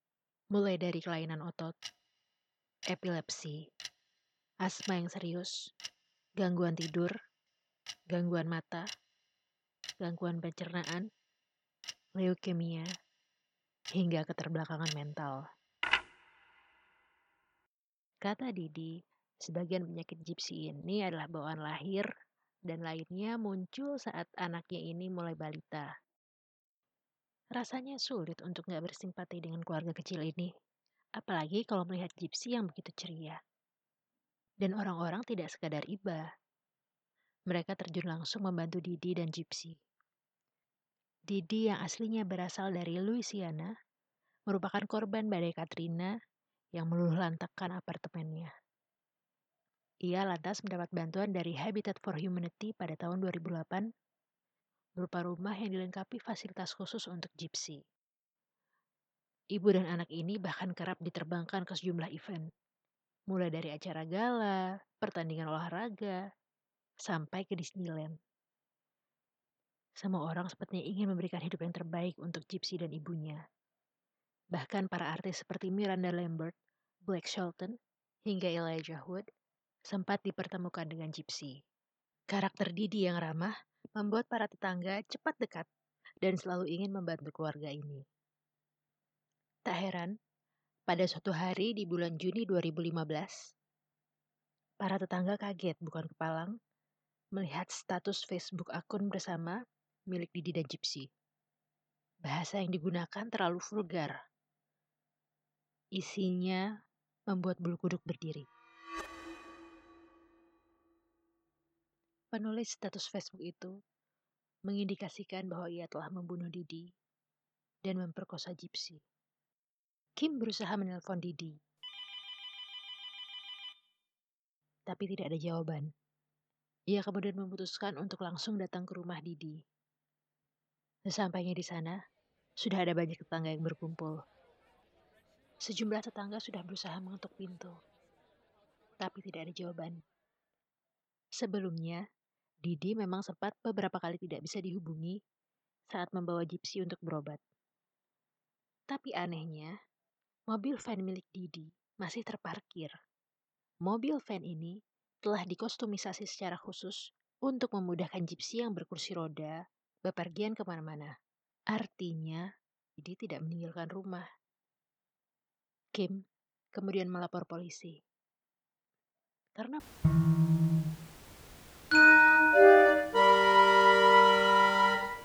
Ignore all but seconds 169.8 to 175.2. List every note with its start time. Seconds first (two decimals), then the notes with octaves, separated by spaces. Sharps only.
170.05 D#3 E3
171.91 D#4 F#6 D#7
172.53 D#4 G4 D5 F5
173.14 G3 A#4 B5